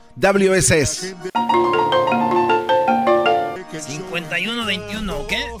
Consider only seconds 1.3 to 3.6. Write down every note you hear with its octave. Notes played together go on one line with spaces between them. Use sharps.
A#3 A#5
A#5
F4
C6
A4
A#5
C5 C6
A#5
A#3
A5
F4 A5
A4 A5
C5 A5
A#3 G5
F4 D5
A4 F5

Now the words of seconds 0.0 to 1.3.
WSS.